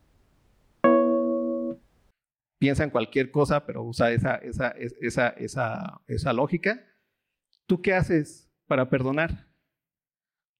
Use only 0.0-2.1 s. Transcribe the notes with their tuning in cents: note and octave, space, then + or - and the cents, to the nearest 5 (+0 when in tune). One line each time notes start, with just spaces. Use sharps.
B3 -20 E4 +0 C#5 +0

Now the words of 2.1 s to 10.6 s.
Piensa en cualquier cosa, pero usa esa, esa, esa, esa, esa lógica. ¿Tú qué haces para perdonar?